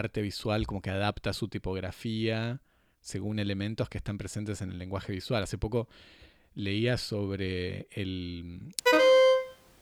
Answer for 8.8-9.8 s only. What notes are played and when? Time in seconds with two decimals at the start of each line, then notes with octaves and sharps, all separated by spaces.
8.86 B4
8.92 D#4
8.99 C5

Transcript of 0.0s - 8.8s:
arte visual como que adapta su tipografía según elementos que están presentes en el lenguaje visual. Hace poco leía sobre el,